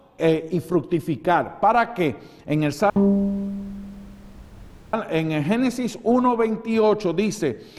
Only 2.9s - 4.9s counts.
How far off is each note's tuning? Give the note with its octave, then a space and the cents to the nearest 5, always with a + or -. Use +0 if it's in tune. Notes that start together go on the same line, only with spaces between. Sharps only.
G3 +25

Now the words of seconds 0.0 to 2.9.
eh, y fructificar. ¿Para qué? En el,